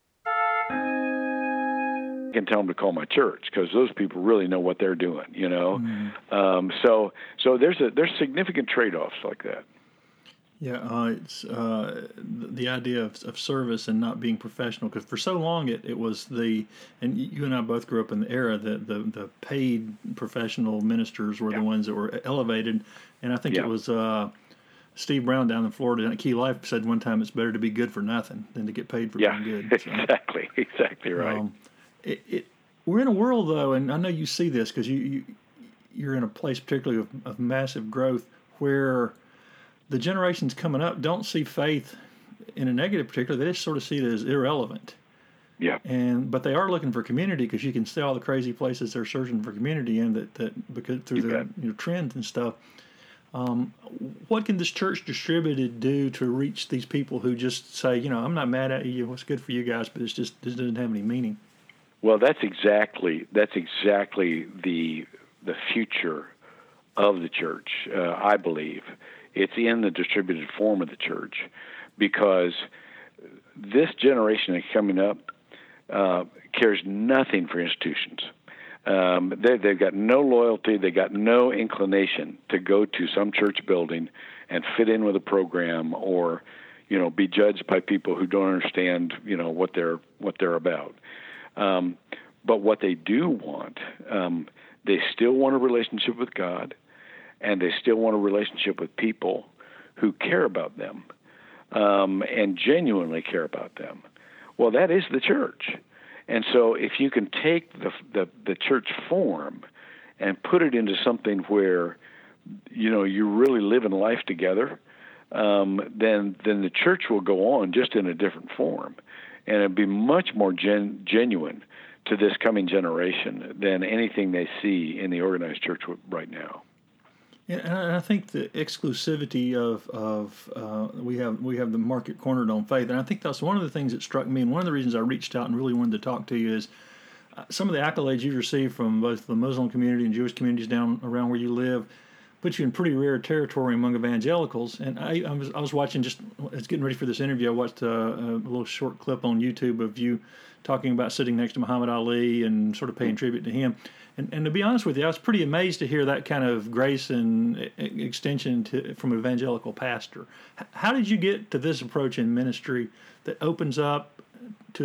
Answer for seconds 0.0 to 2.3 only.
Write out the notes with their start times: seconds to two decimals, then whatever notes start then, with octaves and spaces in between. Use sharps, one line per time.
0.26 A4 F5
0.70 C4 D#4 G#5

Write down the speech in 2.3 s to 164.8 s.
can tell them to call my church because those people really know what they're doing, you know. Mm-hmm. Um, so so there's a there's significant trade offs like that. Yeah, uh, it's uh, the idea of, of service and not being professional. Because for so long, it, it was the and you and I both grew up in the era that the the paid professional ministers were yeah. the ones that were elevated, and I think yeah. it was. Uh, Steve Brown down in Florida at Key Life said one time it's better to be good for nothing than to get paid for yeah, being good. So, exactly, exactly right. Um, it, it, we're in a world though, and I know you see this because you, you you're in a place particularly of, of massive growth where the generations coming up don't see faith in a negative particular. They just sort of see it as irrelevant. Yeah. And but they are looking for community because you can see all the crazy places they're searching for community in that that because through you the you know, trends and stuff. Um, what can this church distributed do to reach these people who just say, you know, I'm not mad at you, what's good for you guys, but it's just this doesn't have any meaning. Well, that's exactly that's exactly the the future of the church. Uh, I believe it's in the distributed form of the church because this generation that's coming up uh, cares nothing for institutions. Um, they, they've got no loyalty. they've got no inclination to go to some church building and fit in with a program, or you know, be judged by people who don't understand, you know, what they're what they're about. Um, but what they do want, um, they still want a relationship with God and they still want a relationship with people who care about them um, and genuinely care about them. Well, that is the church. And so, if you can take the, the, the church form and put it into something where you know you're really living life together, um, then then the church will go on just in a different form, and it'll be much more gen- genuine to this coming generation than anything they see in the organized church right now. And I think the exclusivity of of uh, we have we have the market cornered on faith, and I think that's one of the things that struck me, and one of the reasons I reached out and really wanted to talk to you is uh, some of the accolades you've received from both the Muslim community and Jewish communities down around where you live put you in pretty rare territory among evangelicals. And I, I was I was watching just it's getting ready for this interview. I watched a, a, little short clip on YouTube of you talking about sitting next to Muhammad Ali and sort of paying tribute to him. And, and to be honest with you, I was pretty amazed to hear that kind of grace and extension to, from an evangelical pastor. How did you get to this approach in ministry that opens up to